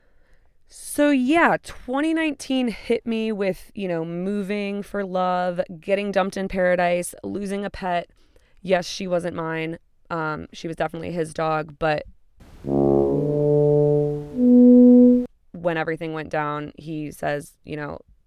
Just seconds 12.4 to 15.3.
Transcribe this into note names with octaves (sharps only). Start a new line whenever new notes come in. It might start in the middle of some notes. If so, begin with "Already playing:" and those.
C#2
D3
B3